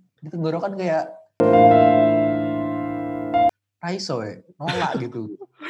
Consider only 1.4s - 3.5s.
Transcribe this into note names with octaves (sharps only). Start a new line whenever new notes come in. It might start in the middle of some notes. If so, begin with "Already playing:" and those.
Already playing: A2 E3 A#3 D4 F4 A#4 C5
F5
E5
F5